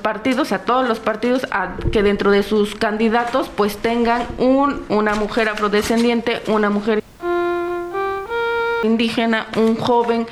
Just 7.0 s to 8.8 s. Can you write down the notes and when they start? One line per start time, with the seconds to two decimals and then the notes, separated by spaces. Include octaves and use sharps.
7.22 F4
7.93 G4
8.28 A#4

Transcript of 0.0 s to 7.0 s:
partidos, a todos los partidos, a que dentro de sus candidatos pues tengan un, una mujer afrodescendiente, una mujer